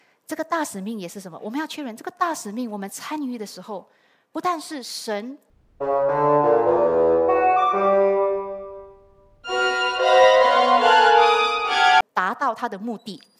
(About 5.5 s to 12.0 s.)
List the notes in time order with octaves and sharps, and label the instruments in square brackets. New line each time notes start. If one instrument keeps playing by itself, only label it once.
[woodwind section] C#3
D3
A#2
E2
F#4
D6
G3
[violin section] F#4 B4 F6
C5 D#5 F5 F#5 B5 A#6
B3 B4 C#5 F5 F#5 C6
A4 A#4 F5 G#5 A5 F#6
D6 D#6
G4 F#5 A5 D6 F6 G#6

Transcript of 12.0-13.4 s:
达到他的目的，